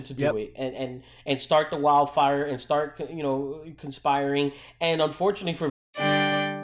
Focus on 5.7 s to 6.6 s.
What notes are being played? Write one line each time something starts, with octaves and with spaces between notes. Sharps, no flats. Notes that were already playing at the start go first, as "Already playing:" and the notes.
D3 G3 D4 D5 G5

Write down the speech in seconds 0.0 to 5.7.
to do Yep. it and and and start the wildfire and start you know conspiring and unfortunately for